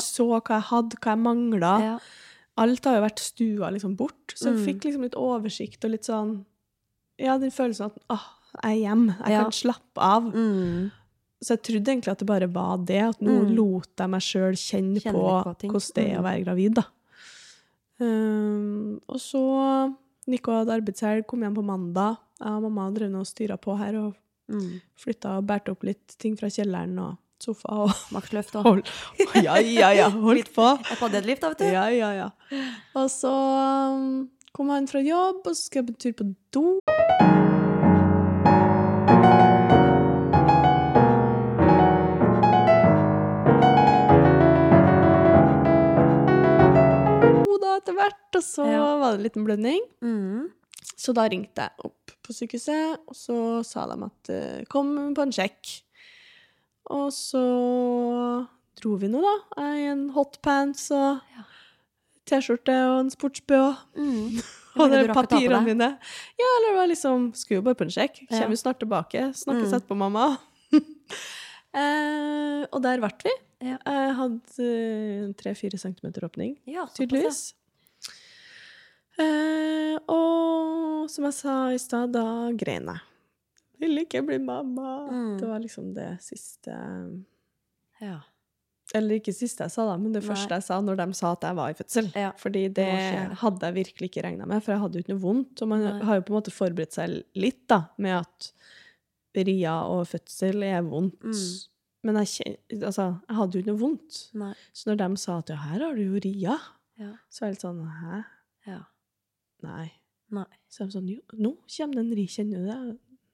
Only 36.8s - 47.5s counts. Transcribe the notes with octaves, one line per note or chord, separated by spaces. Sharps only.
D#5
E5
F#5
F#1 F#2 D#3 G#3 G#5
F#1 F#2 D#3 G#3
G#1 G#2 F#3 G#5
A#1 A#2 F#3 A#3 G#5
F#5
G#5
F#5
E2 C#3 F#3 A#3 F#5
D#2 C#3 E3 G#5
G#5
F#5
C#2 B2 A#3 G#5
E2 D#3 F#3
G#5
F#5
B1 A#2 G#3
G#5
F#5
E5
G#1 G#2 D#3
C#2 C#3 E3 A#3
F#5
G#5
G#5
F#5
E2 C#3 E3 G#4
F#4
E4
E4
G#1 F#2 C#3 E4
F#4
E4
F#4
E4
D#2 C#3 E3 G#3
E4
C#2 C#3 E3
F#4
E4
D#2 C#3 F#3 F#4
E5
E5
G#4
C#3 E3 A#3 A#4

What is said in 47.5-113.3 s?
da etter hvert, og så Ja. var det en liten blødning. Mm. Så da ringte jeg opp på sykehuset, og så sa de at eh, kom på en sjekk. Og så dro vi nå, da. Jeg i en hotpants og Ja. T-skjorte og en sports-BH. Mm. Og det papirene mine. Ja, eller det var liksom Skulle jo bare på en sjekk. Kommer jo snart tilbake. Snakkes Mm. etterpå, mamma. eh, og der ble vi. Ja. Jeg hadde tre-fire centimeter åpning, Ja, tydeligvis. Eh, og som jeg sa i stad, da grein jeg. Ville ikke bli mamma. Mm. Det var liksom det siste Ja. Eller ikke siste jeg sa, da, men det Nei. første jeg sa når de sa at jeg var i fødsel. Ja. Fordi det hadde jeg virkelig ikke regna med, for jeg hadde jo ikke noe vondt. Og man Nei. har jo på en måte forberedt seg litt da, med at ria og fødsel er vondt. Mm. Men jeg, altså, jeg hadde jo ikke noe vondt. Nei. Så når de sa at ja, her har du jo ria, Ja. så er jeg litt sånn hæ? ja. Nei. Nei. Så er de sånn jo, nå kommer det en ri, kjenner du det?